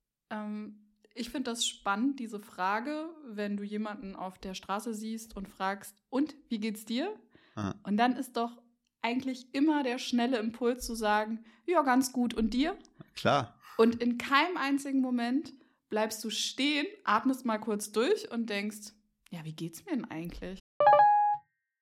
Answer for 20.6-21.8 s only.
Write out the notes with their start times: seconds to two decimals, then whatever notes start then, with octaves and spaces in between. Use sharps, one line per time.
20.80 D5
20.87 G#5
20.93 D5
20.99 G#5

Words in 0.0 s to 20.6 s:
ähm, ich finde das spannend, diese Frage, wenn du jemanden auf der Straße siehst und fragst, und wie geht's dir? Aha. Und dann ist doch eigentlich immer der schnelle Impuls zu sagen, ja, ganz gut, und dir? Klar. Und in keinem einzigen Moment bleibst du stehen, atmest mal kurz durch und denkst, ja, wie geht's mir denn eigentlich?